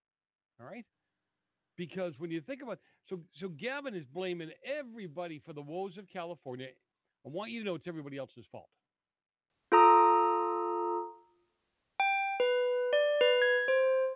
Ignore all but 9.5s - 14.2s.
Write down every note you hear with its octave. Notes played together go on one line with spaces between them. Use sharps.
F4 A4 A#5 D#6
G5
B4
D5
B4
G#6
C5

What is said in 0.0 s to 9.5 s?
All right? Because when you think about so so Gavin is blaming everybody for the woes of California. I want you to know it's everybody else's fault.